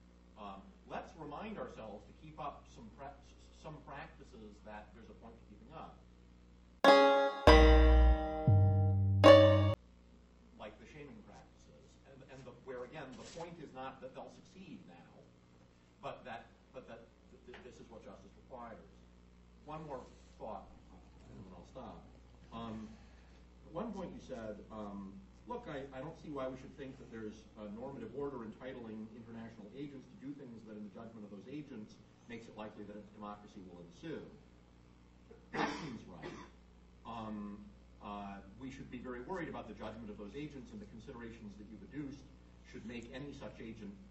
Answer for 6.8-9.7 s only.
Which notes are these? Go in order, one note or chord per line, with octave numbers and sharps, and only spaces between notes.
C#4 G#4
A#1 D#3 G3 B5
G2
D#4 C#5 D5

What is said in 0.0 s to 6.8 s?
um, let's remind ourselves to keep up some some practices that there's a point to keeping up,